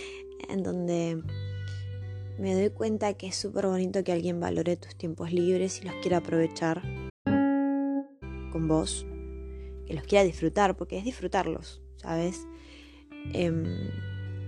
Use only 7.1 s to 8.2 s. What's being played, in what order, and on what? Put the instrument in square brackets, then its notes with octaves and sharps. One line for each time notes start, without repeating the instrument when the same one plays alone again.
[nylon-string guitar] C#4